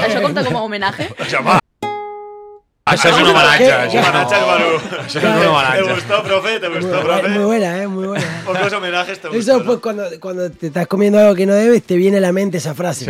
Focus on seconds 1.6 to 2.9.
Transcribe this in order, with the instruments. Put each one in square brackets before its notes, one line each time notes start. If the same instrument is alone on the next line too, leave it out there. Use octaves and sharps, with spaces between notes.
[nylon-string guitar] G#4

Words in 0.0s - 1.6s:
això compta com a homenatge? Això